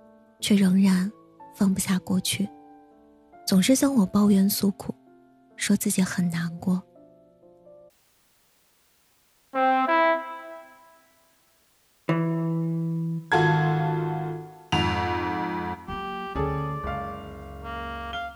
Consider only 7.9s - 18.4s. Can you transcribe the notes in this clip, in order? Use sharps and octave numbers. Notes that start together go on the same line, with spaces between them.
C4
E4
E3
G#1 F4 F#4 A4 G#6
F2 G#2 F7
F#3 A#3 G4
D2 D3 C#4 G#4 A4 D5
F#1 C#2 F5
A#3
F5 G7